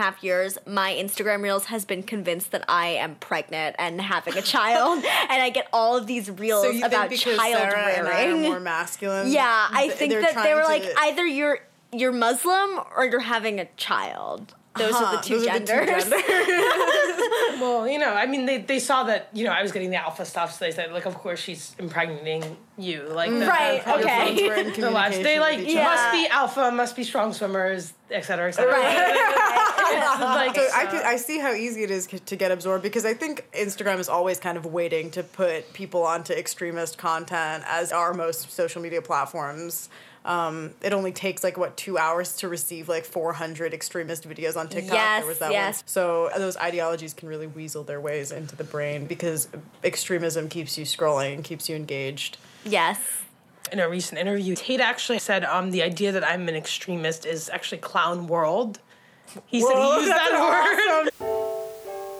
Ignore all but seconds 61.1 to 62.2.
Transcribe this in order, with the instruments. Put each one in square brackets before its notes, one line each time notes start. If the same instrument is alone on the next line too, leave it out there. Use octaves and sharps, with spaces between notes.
[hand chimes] G4 E5 G5 [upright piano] A4
[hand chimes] G4 D5 G5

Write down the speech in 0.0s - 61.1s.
half years, my Instagram reels has been convinced that I am pregnant and having a child, and I get all of these reels So you about child Sarah and I are rearing. more masculine? yeah, I th- think that they were like either you're you're Muslim or you're having a child. Those are Huh, the uh-huh. two those are the two genders. well, you know, I mean, they, they saw that you know I was getting the alpha stuff, so they said like, of course she's impregnating you, like the- Right, the- okay. Phones were in The lads, they like with Yeah. must be alpha, must be strong swimmers, et cetera, et cetera. right. like, So I could, I see how easy it is to get absorbed because I think Instagram is always kind of waiting to put people onto extremist content as are most social media platforms. Um, it only takes like what two hours to receive like 400 extremist videos on TikTok. Yes, there was that yes. one. So those ideologies can really weasel their ways into the brain because extremism keeps you scrolling and keeps you engaged. yes. in a recent interview, Tate actually said um, the idea that I'm an extremist is actually clown world. He said Whoa, he used that's that word.